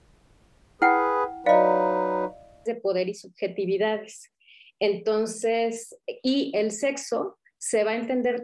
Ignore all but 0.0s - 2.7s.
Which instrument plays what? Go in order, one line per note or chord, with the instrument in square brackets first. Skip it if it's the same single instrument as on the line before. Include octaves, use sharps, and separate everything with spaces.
[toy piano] E4 F#5 G5 [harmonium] G#4 B4 [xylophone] F6
[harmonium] F#3 D#4 B4 [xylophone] D5 C#7 [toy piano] D#5 F5